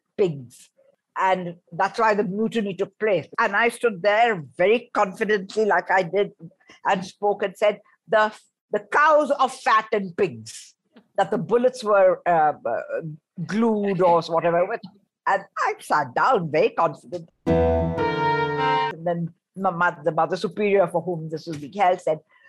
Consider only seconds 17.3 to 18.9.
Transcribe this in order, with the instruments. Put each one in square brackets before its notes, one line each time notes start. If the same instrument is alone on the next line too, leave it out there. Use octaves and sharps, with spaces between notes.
[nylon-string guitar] E2 B3 E4
[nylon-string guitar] D3 [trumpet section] A#4
[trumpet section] C4 A#5